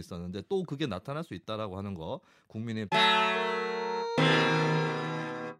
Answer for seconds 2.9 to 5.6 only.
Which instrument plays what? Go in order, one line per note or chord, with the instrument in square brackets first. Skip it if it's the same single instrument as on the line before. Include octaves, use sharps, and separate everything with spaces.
[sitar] F#3 A3 [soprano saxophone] A5
[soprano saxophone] A#4
[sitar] D#2 B2 C4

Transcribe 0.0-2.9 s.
있었는데 또 그게 나타날 수 있다라고 하는 거 국민의힘